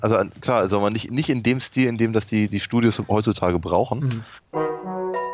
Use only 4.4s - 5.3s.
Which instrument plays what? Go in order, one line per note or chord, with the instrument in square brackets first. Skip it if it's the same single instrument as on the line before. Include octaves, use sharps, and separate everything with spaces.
[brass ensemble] D#3 [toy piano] F#4 B4 F#5 B5
[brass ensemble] F#3
[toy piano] B4 E5 B5